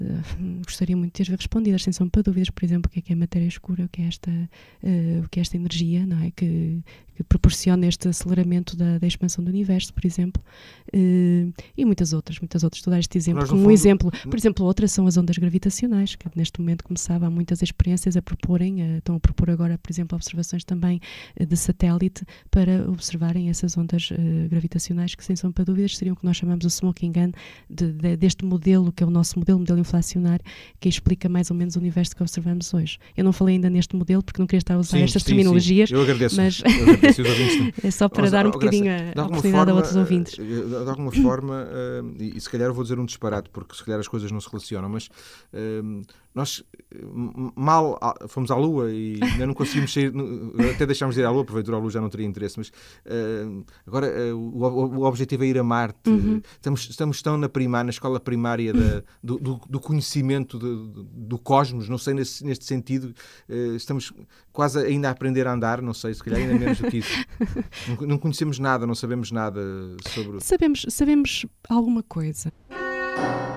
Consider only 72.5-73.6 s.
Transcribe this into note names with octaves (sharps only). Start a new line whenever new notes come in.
C4 F#4
E1 F#2 B2 D3 B3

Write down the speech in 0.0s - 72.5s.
uh, gostaria muito de ter respondidas, sem sombra para dúvidas, por exemplo, o que é, que é matéria escura, o que é esta, uh, o que é esta energia, não é? Que, que proporciona este aceleramento da, da, expansão do universo, por exemplo, e muitas outras, muitas outras. Estou a dar este exemplo como um exemplo. Por exemplo, outras são as ondas gravitacionais, que neste momento, como sabe, há muitas experiências a proporem, uh, estão a propor agora, por exemplo, observações também de satélite para observarem essas ondas gravitacionais, que sem sombra para dúvidas seriam o que nós chamamos o smoking gun, de, de, deste modelo, que é o nosso modelo, modelo inflacionário, que explica mais ou menos o universo que observamos hoje. Eu não falei ainda neste modelo, porque não queria estar a usar sim, estas sim, terminologias. Sim. Eu agradeço. Mas... Eu agradeço. É só para dar um bocadinho a oportunidade forma, a outros ouvintes. Eh, de alguma forma, uh, e, e se calhar eu vou dizer um disparate, porque se calhar as coisas não se relacionam, mas uh, nós mal fomos à Lua e ainda não conseguimos sair, até deixámos de ir à Lua, porventura a Lua já não teria interesse, mas uh, agora uh, o, o, objetivo é ir a Marte. Uhum. Estamos, estamos tão na primária, na escola primária da, do, do, do, conhecimento do, do, cosmos, não sei nesse, neste sentido, uh, estamos quase ainda a aprender a andar, não sei, se calhar ainda menos do que isso. não, não, conhecemos nada, não sabemos nada sobre. Sabemos, sabemos alguma coisa.